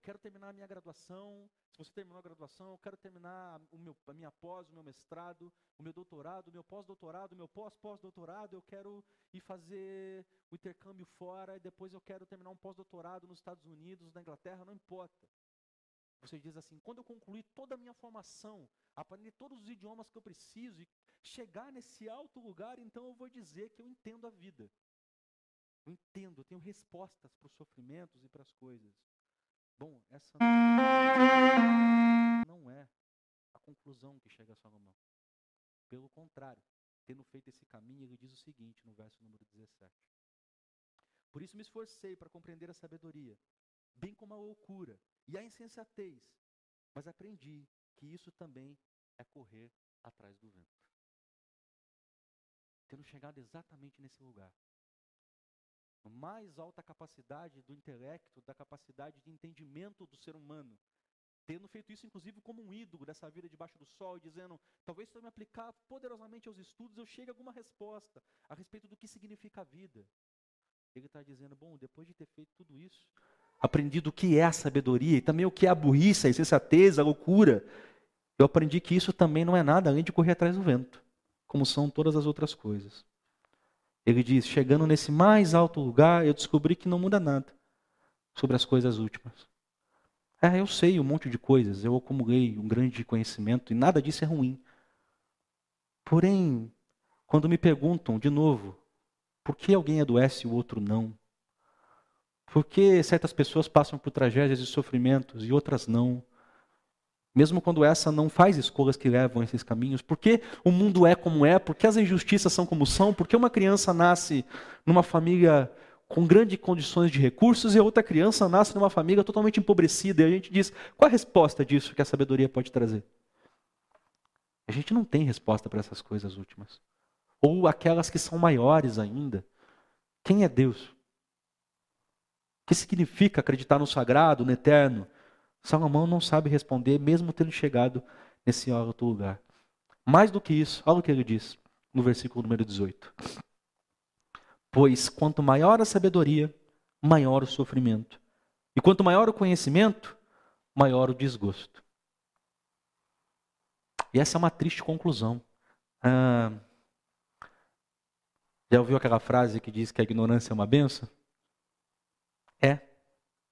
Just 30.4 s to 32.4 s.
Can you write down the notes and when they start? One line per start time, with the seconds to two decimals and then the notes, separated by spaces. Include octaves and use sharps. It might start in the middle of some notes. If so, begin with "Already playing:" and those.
Already playing: A#3
30.78 C4
31.18 C4
31.57 A#3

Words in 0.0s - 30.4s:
quero terminar a minha graduação. Se você terminou a graduação, eu quero terminar o meu, a minha pós, o meu mestrado, o meu doutorado, o meu pós-doutorado, o meu pós-pós-doutorado. Eu quero ir fazer o intercâmbio fora e depois eu quero terminar um pós-doutorado nos Estados Unidos, na Inglaterra, não importa. Você diz assim: quando eu concluir toda a minha formação, aprender todos os idiomas que eu preciso e chegar nesse alto lugar, então eu vou dizer que eu entendo a vida. Eu entendo, eu tenho respostas para os sofrimentos e para as coisas. Bom, essa